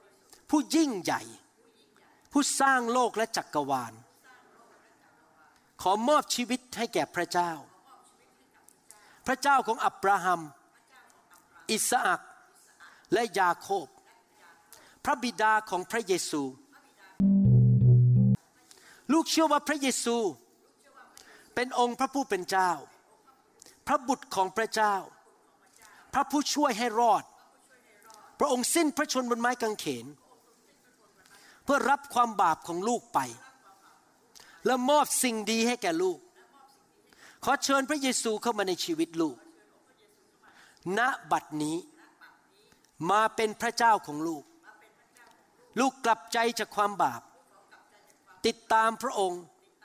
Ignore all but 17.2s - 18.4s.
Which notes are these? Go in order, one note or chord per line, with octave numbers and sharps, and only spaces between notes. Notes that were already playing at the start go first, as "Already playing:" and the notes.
Already playing: G3 B3
B2
B2
G3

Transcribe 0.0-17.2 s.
ผู้ยิ่งใหญ่ผู้สร้างโลกและจักกรวาลขอมอบชีวิตให้แก่พระเจ้าพระเจ้าของอับราฮัมอิสอักและยาโคบพระบิดาของพระเยซู